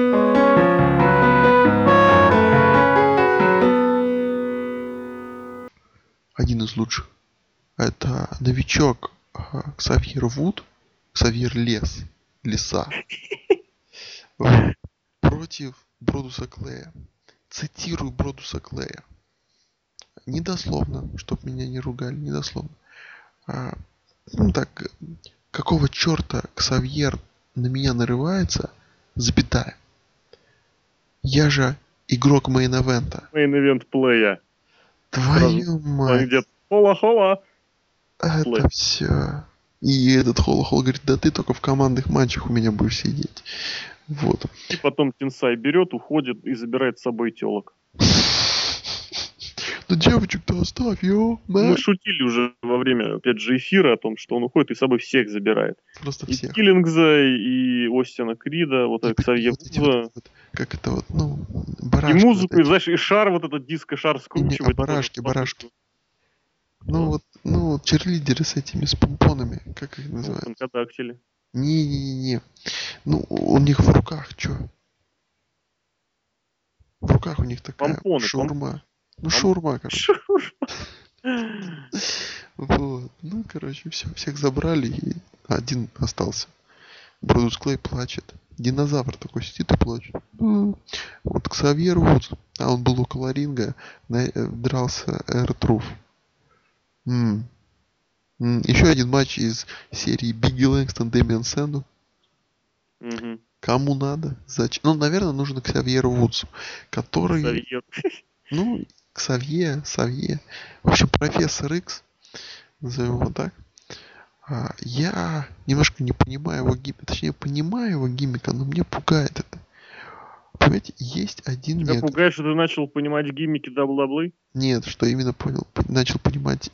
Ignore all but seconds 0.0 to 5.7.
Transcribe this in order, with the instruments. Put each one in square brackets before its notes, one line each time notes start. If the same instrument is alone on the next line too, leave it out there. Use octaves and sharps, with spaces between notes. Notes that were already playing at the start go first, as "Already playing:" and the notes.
Already playing: [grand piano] B3
[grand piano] G#3 [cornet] C#5
[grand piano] C#4
F3
C#2
[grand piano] F#3 [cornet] B4
[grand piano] B3
B3
G#2
[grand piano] F3 [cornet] C#5
[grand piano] F#2
[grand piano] A3 [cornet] B4
[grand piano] C#3
C#4
G#4
[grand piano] F#4 [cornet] B4
[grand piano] F#3
[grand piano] B3 [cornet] A4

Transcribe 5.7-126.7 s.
один из лучших, это новичок а, Ксавьер Вуд, Ксавьер Лес, Леса, против Бродуса Клея. Цитирую Бродуса Клея. Недословно, чтоб меня не ругали, недословно. А, ну так, какого черта Ксавьер на меня нарывается, запятая. Я же игрок мейн-эвента. Мейн-эвент плея. Твою Он мать, где-то хола-хола. это плей. все. И этот Холохол говорит, да ты только в командных матчах у меня будешь сидеть. Вот. И потом Тинсай берет, уходит и забирает с собой телок. Ну девочек-то оставь, ё, Мы шутили уже во время, опять же, эфира о том, что он уходит и с собой всех забирает. Просто И всех. Киллингза, и Остина Крида, вот И Ксавье вот вот- вот, как это вот, ну, И барашки. музыку, вот и, знаешь, и шар, вот этот диско-шар скручивает. а барашки, барашки. Послушаю. Ну вот, ну вот черлидеры с этими, с помпонами, как их Ну, называют? тонкодактили. Не-не-не. Ну, у них в руках что? В руках у них такая Помпоны, шаурма. Ну, пом- шаурма, короче. Вот. Ну, короче, все, всех забрали, и один остался. Бродус Клей плачет. Динозавр такой сидит и плачет. М. Вот Ксавьер Вудс, а он был около ринга, э, дрался Эртруф. Еще один матч из серии Бигги Лэнгстон, Дэмиан Сэнду. Мгм. Кому надо? Зачем? Ну, наверное, нужно Ксавьеру Вудсу, который... Ксавье. Ну, Ксавье, Савье. В общем, профессор Икс, назовем его так. А, я немножко не понимаю его гиммика. Точнее, понимаю его гиммика, но мне пугает это. Понимаете, есть один Тебя негр. пугает, что ты начал понимать гиммики double Нет, что именно понял. Начал понимать